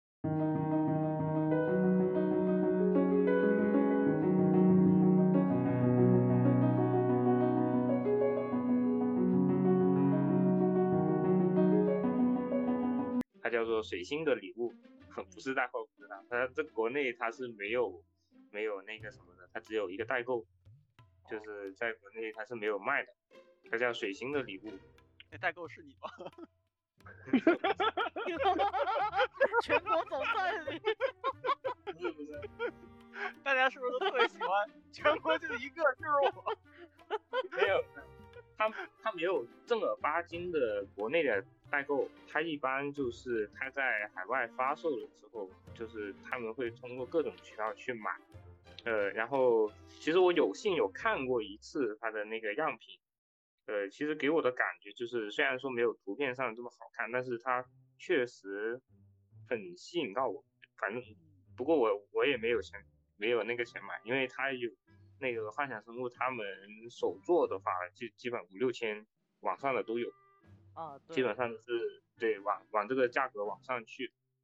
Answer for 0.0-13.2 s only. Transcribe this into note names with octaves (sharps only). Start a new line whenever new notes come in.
D#3
D#4
D#3
D#4
D#3
D#4
D#3
D#4
B4
F#3
F#3
F#3
D#4
F#3
D#4
F#3
G#4
C#4
G#4
B4
G#3
G#3
C#4
B4
D#3
F#3
D#3
F#3
D#3
D#3
F#3
D#4
C#4
B2
B2
B2
F#3
F#3
B2
C#4
D#4
F#4
F#4
B3
F#4
D#4
B3
B3
C#5
G#4
C#5
C#5
B3
B3
G#4
B3
F#3
C#3
F#3
F#4
C#3
C#3
D#4
F#3
D#4
F#4
F#4
D#3
F#4
F#3
F#3
D#4
G#4
C#5
B3
B3
B3
C#5
B3
B3
B3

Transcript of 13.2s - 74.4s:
他叫做水星的礼物，不是大货，不是大，他在国内它是没有没有那个什么的，它只有一个代购，就是在国内它是没有卖的，它叫水星的礼物。那代购是你吗？全国总代理。不是不是，大家是不是都特别喜欢？全国就一个，就是我。没有，他他没有正儿八经的国内的代购，他一般就是他在海外发售了之后，就是他们会通过各种渠道去买，呃，然后其实我有幸有看过一次他的那个样品，呃，其实给我的感觉就是虽然说没有图片上这么好看，但是它确实很吸引到我，反正不过我我也没有钱，没有那个钱买，因为它有那个幻想生物，他们手做的话，基基本五六千，网上的都有，啊，对基本上是对往往这个价格往上去，